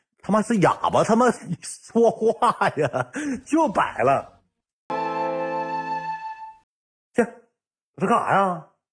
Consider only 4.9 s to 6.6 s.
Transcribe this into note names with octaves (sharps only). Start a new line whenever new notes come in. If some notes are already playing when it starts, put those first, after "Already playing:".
Already playing: E3 A3 C4 E4 C5 A5
A5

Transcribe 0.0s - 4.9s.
他妈是哑巴，他妈说话呀，就摆了。